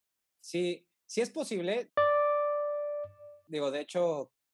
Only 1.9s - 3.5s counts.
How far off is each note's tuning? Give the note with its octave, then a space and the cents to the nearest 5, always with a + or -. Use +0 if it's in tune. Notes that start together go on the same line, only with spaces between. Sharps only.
D5 +0 D6 +0